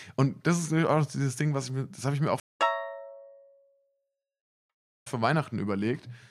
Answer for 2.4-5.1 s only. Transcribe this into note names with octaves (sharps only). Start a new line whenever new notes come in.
C#5 E5 A#5